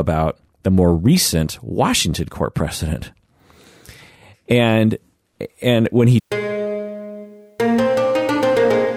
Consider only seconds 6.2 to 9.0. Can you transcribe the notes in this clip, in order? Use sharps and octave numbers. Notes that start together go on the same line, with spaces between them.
G#3
A#3
C4
D4
D#4
D4
C4
A#3
G#3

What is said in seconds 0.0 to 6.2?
about the more recent Washington court precedent. And and when he